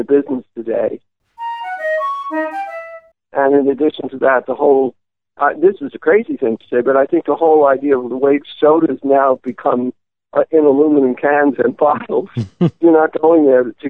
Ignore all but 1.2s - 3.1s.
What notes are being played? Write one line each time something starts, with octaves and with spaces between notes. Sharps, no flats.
A#5
F#5
D#5
C#6
D#4
G5
E5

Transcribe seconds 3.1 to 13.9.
And in addition to that, the whole uh, this is a crazy thing to say, but I think the whole idea of the way sodas now become uh, in aluminum cans and bottles, you're not going there to